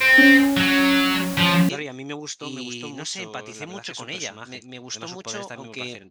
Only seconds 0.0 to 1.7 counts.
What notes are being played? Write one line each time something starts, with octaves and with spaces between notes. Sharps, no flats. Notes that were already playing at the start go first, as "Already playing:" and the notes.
Already playing: C4
C#4
F#3
F3